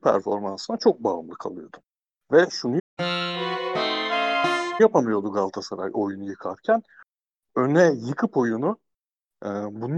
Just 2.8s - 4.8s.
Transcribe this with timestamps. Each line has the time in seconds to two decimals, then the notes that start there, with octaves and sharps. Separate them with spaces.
2.99 F3 E6 F6
3.37 F#4 B4
3.75 A3 C4 D#4 C6
4.10 C#4 D#5 F5
4.44 F4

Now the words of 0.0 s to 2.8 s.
performansına çok bağımlı kalıyordu. Ve şunu